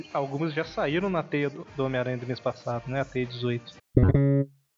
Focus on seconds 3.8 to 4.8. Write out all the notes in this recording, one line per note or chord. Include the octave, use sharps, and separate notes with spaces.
B2
F#2
C3
C#3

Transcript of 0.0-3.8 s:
algumas já saíram na teia do, do Homem-Aranha do mês passado, né? A teia 18.